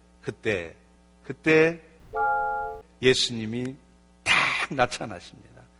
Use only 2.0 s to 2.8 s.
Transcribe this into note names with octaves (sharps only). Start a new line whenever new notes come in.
A4 C5 F5 G#5 D6 F6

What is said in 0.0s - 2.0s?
그때 그때